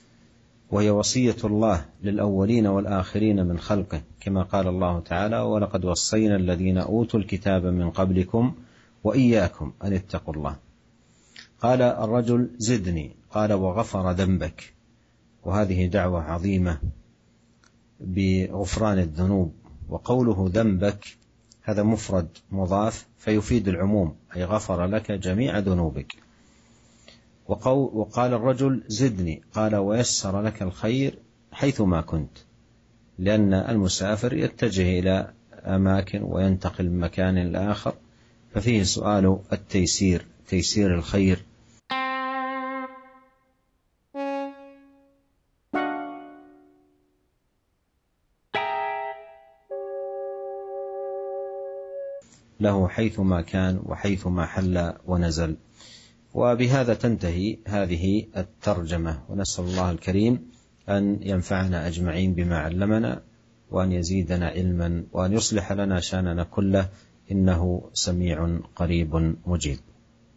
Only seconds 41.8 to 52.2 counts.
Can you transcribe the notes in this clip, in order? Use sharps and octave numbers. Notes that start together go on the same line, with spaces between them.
C4
C#4
D4 F#4 D#5 F5 F#5 C#6
G#4 E5 G5 A#5 D#6
G4 C#5